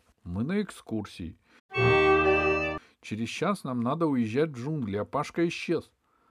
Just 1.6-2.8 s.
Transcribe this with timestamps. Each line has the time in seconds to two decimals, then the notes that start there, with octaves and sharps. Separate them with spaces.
1.74 D#2 D#3 G4 C#6 E7
2.25 D5